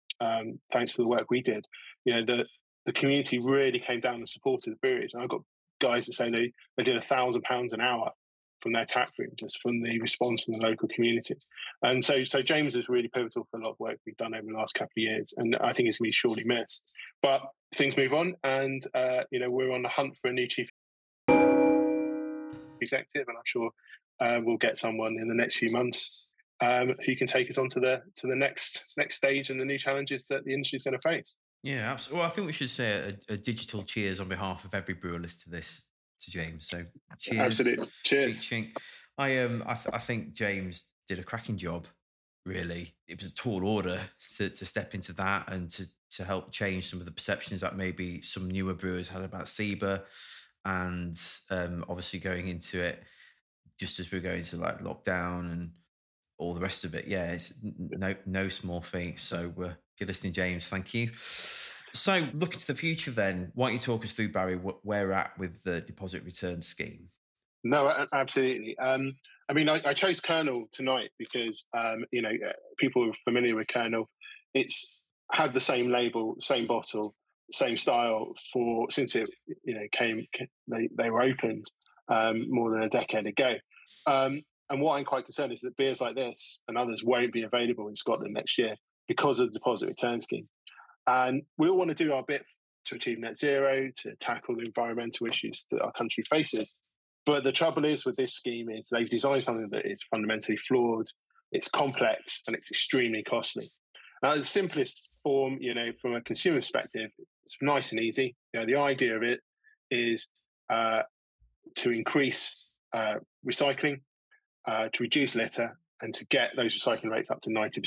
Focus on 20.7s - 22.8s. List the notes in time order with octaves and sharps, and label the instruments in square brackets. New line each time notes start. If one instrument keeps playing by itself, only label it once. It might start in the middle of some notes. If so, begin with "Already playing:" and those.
[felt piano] C#4 D#4 B4 D7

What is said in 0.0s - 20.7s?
um, thanks to the work we did, you know, the the community really came down and supported the breweries. And I got guys that say they, they did a thousand pounds an hour from their tap room, just from the response from the local community. And so, so James is really pivotal for a lot of work we've done over the last couple of years, and I think it's going to be surely missed. But things move on, and uh, you know we're on the hunt for a new chief